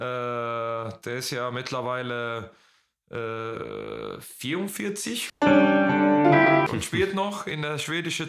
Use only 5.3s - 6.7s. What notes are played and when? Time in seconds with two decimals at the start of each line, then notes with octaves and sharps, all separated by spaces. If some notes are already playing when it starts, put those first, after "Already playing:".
5.42 D4
5.46 G3 C#4
5.89 D3 D4
6.24 F4
6.32 E4 G4
6.46 E4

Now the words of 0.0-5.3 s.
der ist ja mittlerweile äh, 44